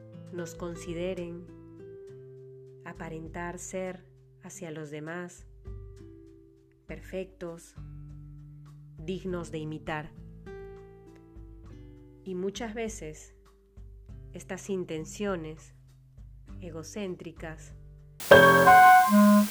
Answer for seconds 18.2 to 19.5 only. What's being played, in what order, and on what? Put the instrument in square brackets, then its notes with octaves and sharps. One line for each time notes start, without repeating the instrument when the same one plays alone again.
[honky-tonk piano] F1 C#5 G6
[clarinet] F#5 [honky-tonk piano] C6
[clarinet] G#3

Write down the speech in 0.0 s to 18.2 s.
nos consideren, aparentar ser hacia los demás perfectos, dignos de imitar. Y muchas veces estas intenciones egocéntricas